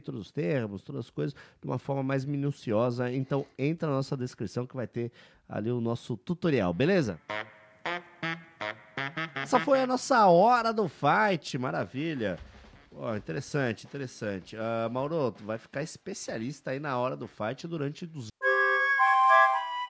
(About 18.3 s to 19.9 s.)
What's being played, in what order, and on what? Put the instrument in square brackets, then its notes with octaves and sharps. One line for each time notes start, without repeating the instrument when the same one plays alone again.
[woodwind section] G4 C5 [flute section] C#6 G#6
[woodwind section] G5 C6
[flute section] E5 D6 G#6
B5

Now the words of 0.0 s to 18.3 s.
todos os termos, todas as coisas, de uma forma mais minuciosa. Então entra na nossa descrição que vai ter ali o nosso tutorial, beleza? Essa foi a nossa hora do fight, maravilha. Ó, interessante, interessante. Ah, Mauro, tu vai ficar especialista aí na hora do fight durante os